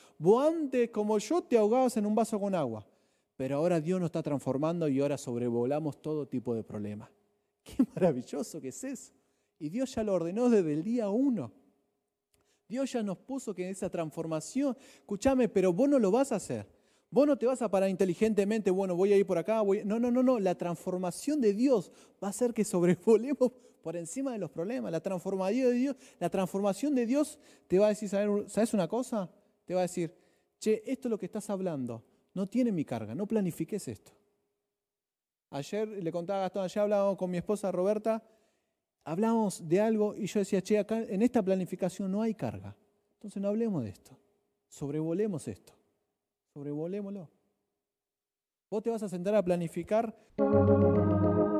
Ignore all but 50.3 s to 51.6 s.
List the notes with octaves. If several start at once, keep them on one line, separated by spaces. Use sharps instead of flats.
G#3 C#4
G2
G#3 C#4
F3
G2 D#4
F3
G#3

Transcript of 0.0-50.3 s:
Vos antes, como yo, te ahogabas en un vaso con agua. Pero ahora Dios nos está transformando y ahora sobrevolamos todo tipo de problemas. Qué maravilloso que es eso. Y Dios ya lo ordenó desde el día uno. Dios ya nos puso que esa transformación, escúchame, pero vos no lo vas a hacer. Vos no te vas a parar inteligentemente, bueno, voy a ir por acá. No, no, no, no. La transformación de Dios va a hacer que sobrevolemos por encima de los problemas. La transformación de Dios, la transformación de Dios te va a decir, ¿sabes una cosa? Te va a decir, che, esto es lo que estás hablando, no tiene mi carga, no planifiques esto. Ayer le contaba a Gastón, ayer hablábamos con mi esposa Roberta, hablábamos de algo y yo decía, che, acá en esta planificación no hay carga. Entonces no hablemos de esto, sobrevolemos esto, sobrevolémoslo. Vos te vas a sentar a planificar